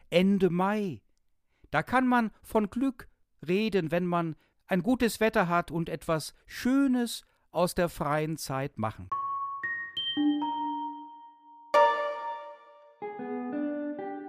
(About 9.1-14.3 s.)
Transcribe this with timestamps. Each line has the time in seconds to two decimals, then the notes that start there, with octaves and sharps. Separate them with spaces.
9.12 C#6
9.63 A#6
9.97 G7
10.17 D4
10.42 A#5
11.74 A#4 D5
13.02 G#4
13.19 B3
13.53 D4
13.99 G4